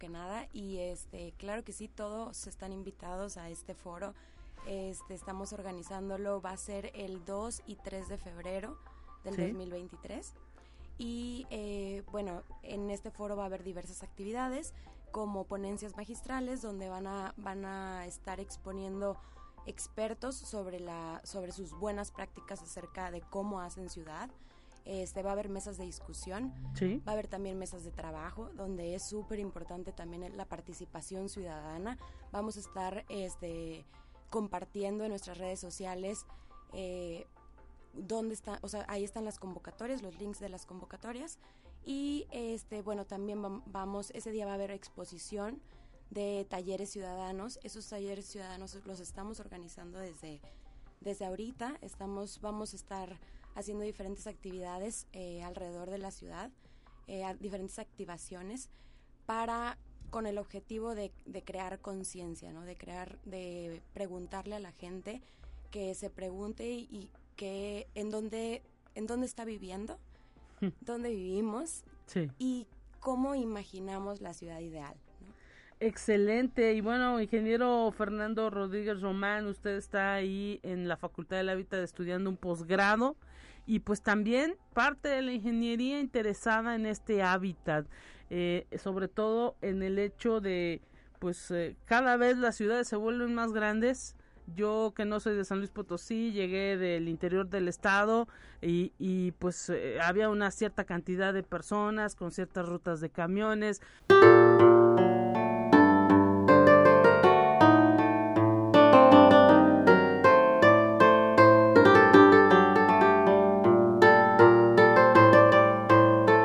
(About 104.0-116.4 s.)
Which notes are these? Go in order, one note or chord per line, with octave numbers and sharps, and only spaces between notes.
G4
A#2 A4
A#2
F#3
A3
G2 A4
G2
D3 C5
D5
A3 C5
A#4
A3 F#4
A2 D#4
A3
A2
A3 D4
C4
G2 D4
D4
D#3 D#4
F#3 A#4
A3 C5
A2 D5
A3 C5
A2 C5
G2 A#4
G4
A4
G2 G4
A4
F#3 G4
A4
A3
G4
G3
A#2
G3 A4
A#2 A#4
G3 A4
C5
A2 C5
D5
G3 D5
A2 C5
A3 A4